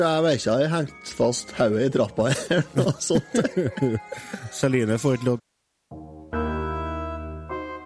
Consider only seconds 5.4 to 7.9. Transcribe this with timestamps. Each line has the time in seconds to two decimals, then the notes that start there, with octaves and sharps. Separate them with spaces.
5.91 D#2
6.33 D#2 A#3 E4 E5 F#6 G6
7.49 D#4 F#4 C5 C6